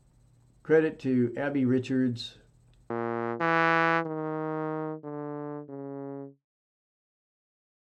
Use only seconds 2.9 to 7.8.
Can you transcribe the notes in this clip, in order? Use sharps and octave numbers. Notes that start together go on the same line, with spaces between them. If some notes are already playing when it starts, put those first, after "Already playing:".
Already playing: A#2
E3
D#3
D3
C#3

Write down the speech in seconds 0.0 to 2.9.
credit to Abby Richards